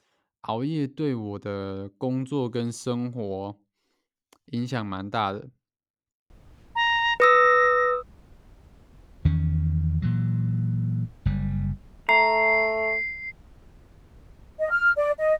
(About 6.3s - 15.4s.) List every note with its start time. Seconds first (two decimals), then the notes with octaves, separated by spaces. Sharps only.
6.75 A#5
7.20 B4 D#6 E6 A#6
9.25 E2 D#3 C#4
10.02 A#2 E3 F#3
11.26 F#1 G3
12.09 A3 A#5 C7
14.59 D#5
14.71 F6
14.96 D5
15.19 D#5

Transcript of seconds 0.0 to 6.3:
熬夜对我的工作跟生活影响蛮大的。